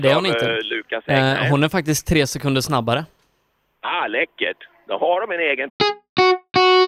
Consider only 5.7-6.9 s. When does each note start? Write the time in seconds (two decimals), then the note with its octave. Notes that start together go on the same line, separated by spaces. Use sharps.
5.81 G#4
6.18 F#4
6.56 F#4